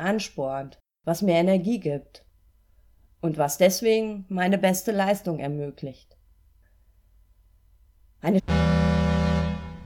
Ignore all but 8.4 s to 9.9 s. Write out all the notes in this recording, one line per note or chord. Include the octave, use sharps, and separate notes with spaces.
D#2 E3 G3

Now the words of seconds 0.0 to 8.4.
anspornt, was mir Energie gibt und was deswegen meine beste Leistung ermöglicht. Eine